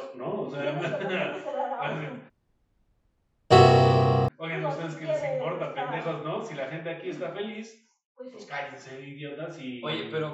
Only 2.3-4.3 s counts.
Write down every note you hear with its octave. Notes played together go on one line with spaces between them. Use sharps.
C2 G2 A#2 F#4 E5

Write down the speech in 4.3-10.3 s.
oigan, ustedes qué les importa, pendejos, ¿no? Si la gente aquí está feliz, Pues, pues cállense, idiotas, y... Oye, pero